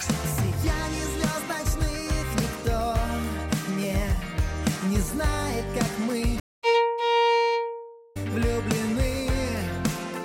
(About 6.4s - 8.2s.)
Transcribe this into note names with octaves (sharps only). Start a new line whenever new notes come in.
A#4
A#4